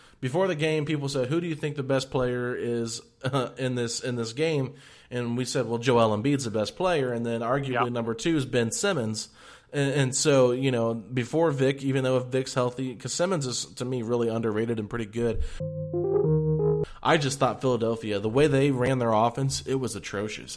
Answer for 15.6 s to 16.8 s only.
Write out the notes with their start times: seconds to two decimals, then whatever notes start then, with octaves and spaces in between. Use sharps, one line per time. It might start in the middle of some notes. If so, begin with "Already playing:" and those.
Already playing: G2 D#3 C5
15.94 F4
16.04 G4
16.14 G#4
16.24 D#2 D#3 A#4
16.59 G#4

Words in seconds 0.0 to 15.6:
before the game, people said, "Who do you think the best player is uh, in this in this game?" And we said, "Well, Joel Embiid's the best player," and then arguably yep. number two is Ben Simmons. And, and, so, you know, before Vic, even though if Vic's healthy, because Simmons is to me really underrated and pretty good.